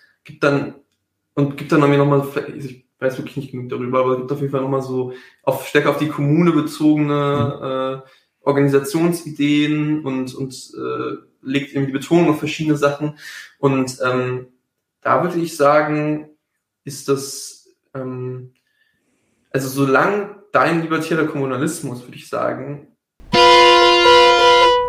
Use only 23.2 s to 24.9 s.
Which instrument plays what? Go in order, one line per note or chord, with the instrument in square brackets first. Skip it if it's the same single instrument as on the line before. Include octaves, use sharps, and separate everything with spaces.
[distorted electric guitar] F4 [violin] B4
[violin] B4
B4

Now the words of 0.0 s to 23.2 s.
gibt dann und gibt dann irgendwie nochmal, ich weiß wirklich nicht genug darüber, aber gibt auf jeden Fall nochmal so auf stärker auf die Kommune bezogene mhm. äh, Organisationsideen und, und äh, legt eben die Betonung auf verschiedene Sachen. Und ähm, da würde ich sagen, ist das, ähm, also solange dein libertärer Kommunalismus, würde ich sagen,